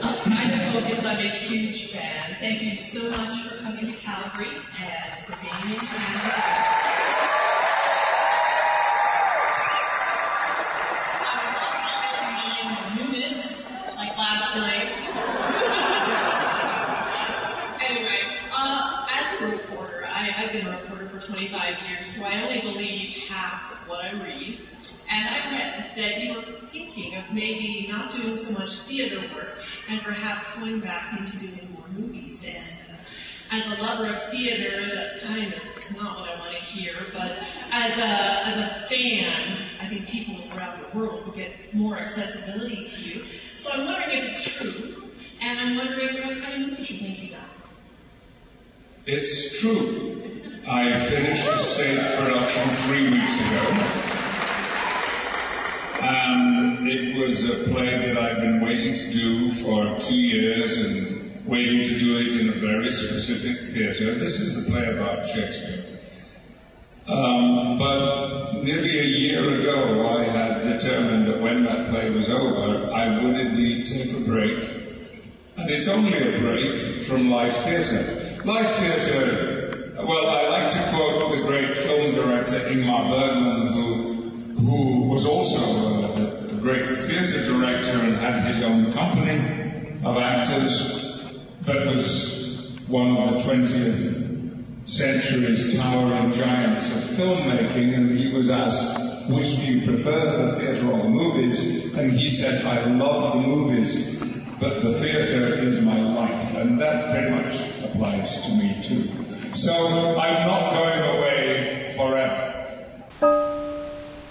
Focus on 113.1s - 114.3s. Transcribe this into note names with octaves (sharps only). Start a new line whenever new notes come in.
D4 D5 A#5 D#6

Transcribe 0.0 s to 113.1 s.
I'm trying to focus. I'm a huge fan. Thank you so much for coming to Calgary and for being in Canada. I was all newness, like last night. anyway, um, as a reporter, I've been a reporter for 25 years, so I only believe half of what I read. And I read that you were thinking of maybe not doing so much theater work and perhaps going back into doing more movies. And uh, as a lover of theater, that's kind of not what I want to hear, but as a, as a fan, I think people around the world will get more accessibility to you. So I'm wondering if it's true, and I'm wondering what kind of movies you're thinking of. It's true. I finished a stage production three weeks ago. And it was a play that I've been waiting to do for two years and waiting to do it in a very specific theatre. This is the play about Shakespeare. Um, but nearly a year ago, I had determined that when that play was over, I would indeed take a break. And it's only a break from live theatre. Live theatre, well, I like to quote the great film director Ingmar Bergman, who, who was also a, a great theatre director and had his own company of actors, but was one of the 20th century's towering giants of filmmaking, and he was asked, which do you prefer, the theatre or the movies? And he said, I love the movies, but the theatre is my life. And that pretty much applies to me too. So I'm not going away forever,